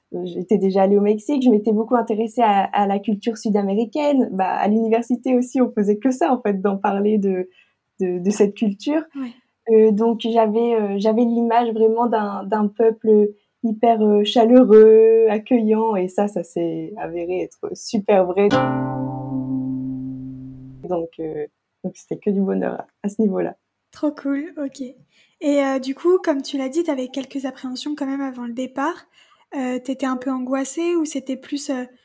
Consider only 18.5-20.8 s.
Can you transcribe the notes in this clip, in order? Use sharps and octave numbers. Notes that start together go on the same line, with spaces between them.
C3 C4 D4